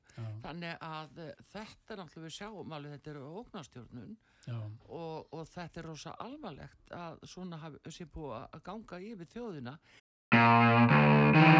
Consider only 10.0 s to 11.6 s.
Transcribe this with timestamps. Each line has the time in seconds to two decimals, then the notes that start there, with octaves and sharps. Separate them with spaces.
10.33 A#2
10.91 D2
11.35 D#3 E3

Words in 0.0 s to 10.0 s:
Já. Þannig að eh, þetta náttúrulega við sjáum alveg, þetta eru ógnastjórnun já, og, og þetta er rosa alvarlegt að svona hafi, sé búið að ganga yfir þjóðina.